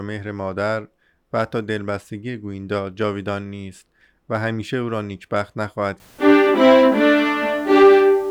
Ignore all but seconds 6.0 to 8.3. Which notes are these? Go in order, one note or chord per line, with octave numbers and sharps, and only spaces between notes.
D4 G4
C4 E4
A3 D4
D4 G4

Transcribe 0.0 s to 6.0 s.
و مهر مادر و حتی دلبستگی گویندا جاویدان نیست و همیشه او را نیکبخت نخواهد